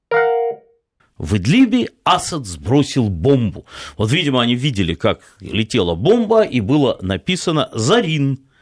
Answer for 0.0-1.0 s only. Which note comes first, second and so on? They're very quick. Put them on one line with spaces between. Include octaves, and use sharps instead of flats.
A#4 F5 F#5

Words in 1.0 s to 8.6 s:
в Идлибе Асад сбросил бомбу. Вот, видимо, они видели, как летела бомба, и было написано «Зарин»,